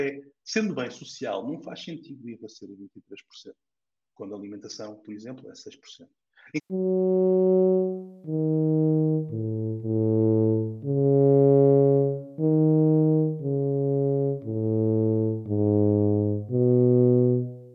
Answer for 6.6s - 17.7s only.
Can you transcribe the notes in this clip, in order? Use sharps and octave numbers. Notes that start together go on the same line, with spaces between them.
F#3
D#3
A2
A2
C#3
D#3
C#3
A2
G#2
B2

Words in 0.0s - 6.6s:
é, sendo bem social, não faz sentido o IVA ser 23%, quando a alimentação, por exemplo, é 6%. Em